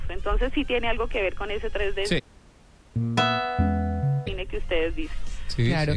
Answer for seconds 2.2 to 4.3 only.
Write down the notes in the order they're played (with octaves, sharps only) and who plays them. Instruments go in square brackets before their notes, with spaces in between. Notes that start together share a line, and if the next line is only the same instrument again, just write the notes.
[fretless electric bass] A#2
[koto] B3 E5
[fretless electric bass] E2 G#3 C#4
C#3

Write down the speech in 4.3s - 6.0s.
cine que ustedes dicen, Sí, claro.